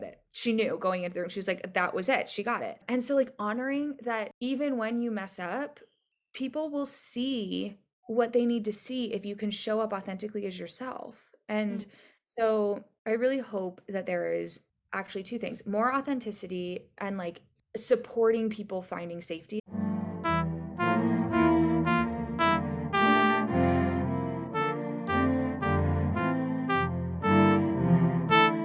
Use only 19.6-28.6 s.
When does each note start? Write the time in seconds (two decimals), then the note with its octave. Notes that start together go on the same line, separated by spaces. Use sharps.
19.71 G2 F3 A3
20.24 E2 E3 G3 E4
20.79 A2 F3 A#3 F4
21.32 E2 E3 A#3 E4 F4
21.86 D2 D3 F3 A#3 F4
22.40 E2 D3 G3 A#3 E4
22.93 A#2 A3 D4 G4
23.47 F2 C3 G3 C4 F4
24.01 C3 F3 A#3 E4
24.55 D3 F3 A#3 D4 A4
25.08 F2 D3 A3 C4 G4
25.62 F2 D3 G3 A#3 G4
26.16 A2 E3 A3 C4 F4
26.69 F2 C3 F3 G4
27.23 G2 D3 G3 A#3 E4 A4
27.77 E2 C3 F3
28.31 D3 A3 E4 A4